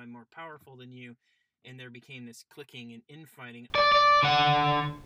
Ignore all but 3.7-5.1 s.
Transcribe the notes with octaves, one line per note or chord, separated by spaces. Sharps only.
D5
D5
D3 F#5